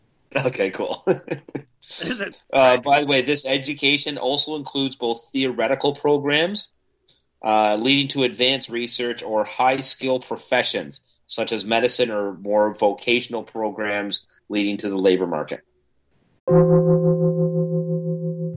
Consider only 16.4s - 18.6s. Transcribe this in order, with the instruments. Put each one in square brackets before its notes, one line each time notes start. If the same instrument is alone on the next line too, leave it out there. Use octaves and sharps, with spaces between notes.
[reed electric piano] E3 F#4 C5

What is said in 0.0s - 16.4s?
Okay, cool. Uh, by the way, this education also includes both theoretical programs uh, leading to advanced research or high skill professions such as medicine or more vocational programs leading to the labor market.